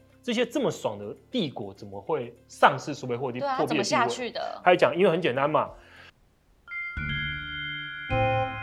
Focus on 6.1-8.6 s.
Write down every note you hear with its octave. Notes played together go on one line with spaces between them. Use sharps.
F6 C7
D2 F#6 D7
D3 G#6 G7
A2 C4 E4 D#7